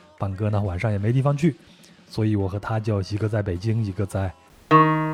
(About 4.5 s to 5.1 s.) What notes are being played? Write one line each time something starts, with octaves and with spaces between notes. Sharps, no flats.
D#3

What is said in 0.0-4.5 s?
棒哥呢晚上也没地方去，所以我和他就一个在北京，一个在